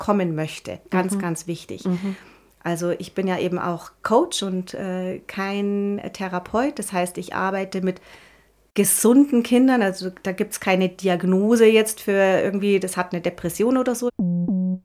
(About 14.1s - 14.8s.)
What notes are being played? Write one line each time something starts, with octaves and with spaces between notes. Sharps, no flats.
F3
F#3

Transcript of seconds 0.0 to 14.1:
kommen möchte. Ganz, mhm. ganz wichtig. Mhm. Also ich bin ja eben auch Coach und äh, kein Therapeut. Das heißt, ich arbeite mit gesunden Kindern. Also da gibt es keine Diagnose jetzt für irgendwie, das hat eine Depression oder so.